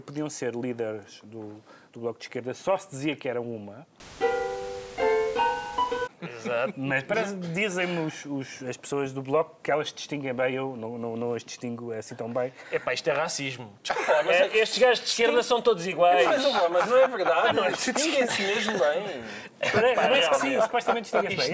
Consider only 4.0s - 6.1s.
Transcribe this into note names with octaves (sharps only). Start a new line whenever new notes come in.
G4 A#4 B4
A4 C5 F5
B4 G#5 A#5
B5
B4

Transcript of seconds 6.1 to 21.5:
Exato. Mas parece, dizem-me os- os- as pessoas do Bloco que elas distinguem bem, eu não, não, não as distingo assim tão bem. Epá, isto é racismo. mas É, é- estes gajos de esquerda são todos iguais. Mas, ó, mas não é verdade. Distinguem-se mesmo bem. Parece que sim, supostamente distingue bem.